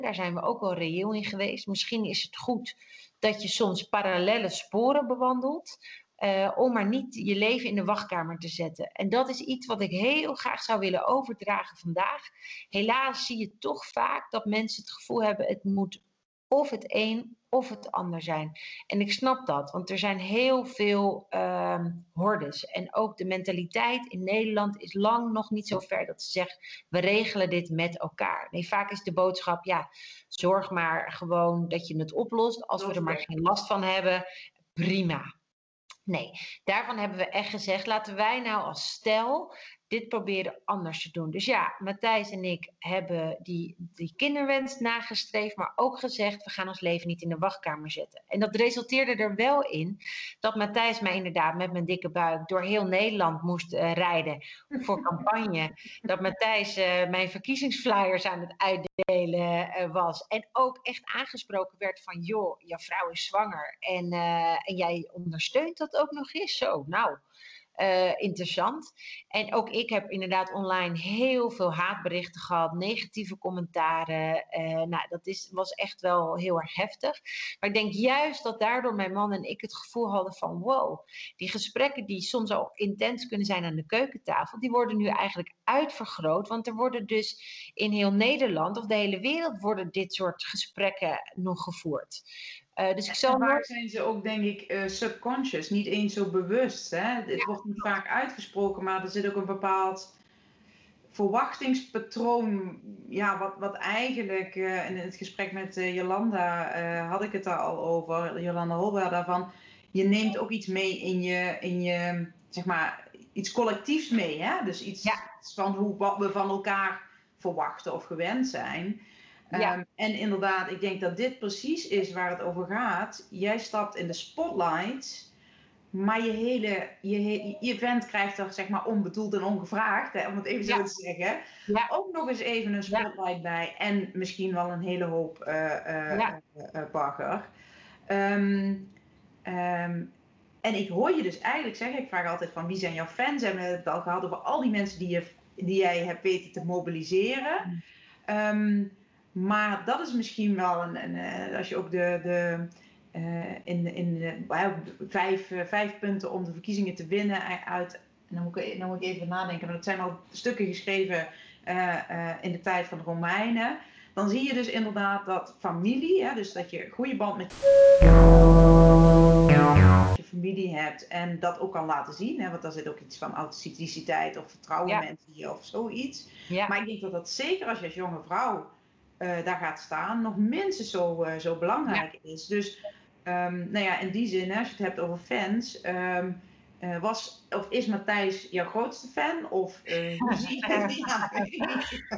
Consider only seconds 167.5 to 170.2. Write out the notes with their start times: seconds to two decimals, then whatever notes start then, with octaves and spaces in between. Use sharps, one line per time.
167.63 C#5
168.01 F#1 E3
169.49 D3
169.76 F#2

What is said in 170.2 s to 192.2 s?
je familie hebt en dat ook kan laten zien. Hè, want daar zit ook iets van authenticiteit of vertrouwen ja. mensen je of zoiets. Ja. Maar ik denk dat dat zeker als je als jonge vrouw uh, daar gaat staan, nog minstens zo, uh, zo belangrijk ja. is. Dus um, nou ja, in die zin, als je het hebt over fans, um, uh, was of is Matthijs jouw grootste fan? Of hoe zie je het?